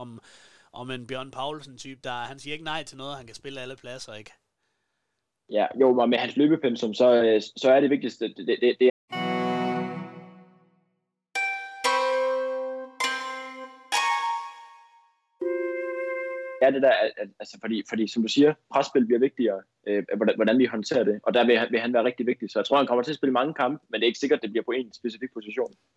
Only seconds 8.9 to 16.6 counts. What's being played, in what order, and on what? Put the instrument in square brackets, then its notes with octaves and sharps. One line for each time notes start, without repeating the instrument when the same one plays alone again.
[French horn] B2 [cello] E3 F#3 [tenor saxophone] F#4
[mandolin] G5
C4 C5 B5 C#6
C4 C6
G#5 A#5 B5 C#6
[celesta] F4 F#4 [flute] C5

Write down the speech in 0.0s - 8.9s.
om, om en Bjørn Paulsen-type, der han siger ikke nej til noget, han kan spille alle pladser, ikke? Ja, jo, og med hans løbepensum, så, øh, så er det vigtigste, det, det, det